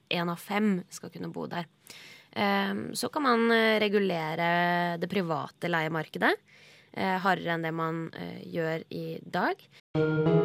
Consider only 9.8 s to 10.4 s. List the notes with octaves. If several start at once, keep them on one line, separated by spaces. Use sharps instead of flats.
D#3 A#4
E3 G#4